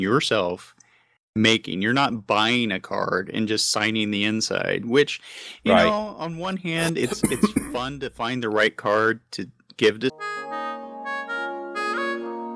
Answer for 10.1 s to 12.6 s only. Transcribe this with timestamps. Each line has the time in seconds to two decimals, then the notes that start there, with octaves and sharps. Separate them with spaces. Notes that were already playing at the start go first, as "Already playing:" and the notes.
Already playing: D#3
10.20 G#4
10.36 A#3 C#4
10.51 D#4
10.82 G#3
11.05 C#5
11.28 C#4 F4 A#4
11.75 A#2 G#4
11.94 A#4
11.98 C#5
12.21 A#3 D#4